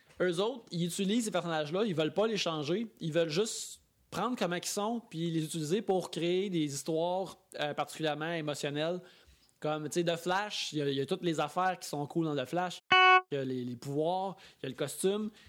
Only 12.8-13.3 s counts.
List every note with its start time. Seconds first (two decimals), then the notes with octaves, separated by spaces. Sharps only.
12.92 F#4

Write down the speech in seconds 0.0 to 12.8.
eux autres, ils utilisent ces personnages-là, ils veulent pas les changer, ils veulent juste prendre comment ils sont, puis les utiliser pour créer des histoires euh, particulièrement émotionnelles. Comme, tu sais, The Flash, il y, a- il y a toutes les affaires qui sont cool dans The Flash.